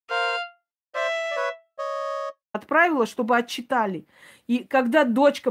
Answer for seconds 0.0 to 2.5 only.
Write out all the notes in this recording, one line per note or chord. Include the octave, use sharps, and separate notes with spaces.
A#4 C5 F5
C5 D5 E5
D5
B4 C#5
C#5 D#5